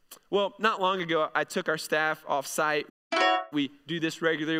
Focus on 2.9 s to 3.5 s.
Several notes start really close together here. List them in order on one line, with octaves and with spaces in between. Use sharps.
E4 F#4 C#5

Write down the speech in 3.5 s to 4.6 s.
We do this regularly.